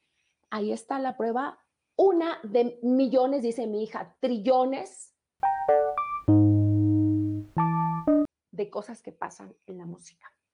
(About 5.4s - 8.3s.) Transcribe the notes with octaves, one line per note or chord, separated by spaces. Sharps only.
G5 A#5
A4 D5 F#5
D6
G#2 D#4
E3 A5 D6
D4 D#5